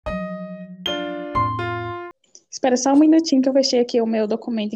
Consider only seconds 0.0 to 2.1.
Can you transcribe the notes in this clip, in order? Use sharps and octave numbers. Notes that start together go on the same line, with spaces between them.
F3 F#3 D#5
D4 F4 G7
F2 A2 C6
F4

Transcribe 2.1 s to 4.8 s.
Espera só um minutinho que eu fechei aqui o meu documento.